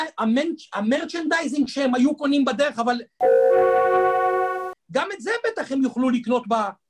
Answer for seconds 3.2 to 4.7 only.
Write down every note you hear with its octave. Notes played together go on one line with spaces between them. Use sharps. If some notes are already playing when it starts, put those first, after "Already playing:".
A#4 C5 F#5
F#4